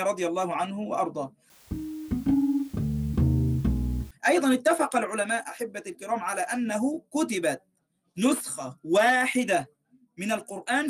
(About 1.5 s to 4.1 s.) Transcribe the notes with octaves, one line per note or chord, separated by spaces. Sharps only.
D#4
B3
C#4 D4
D2 E3
D#2 C3
B1 G#3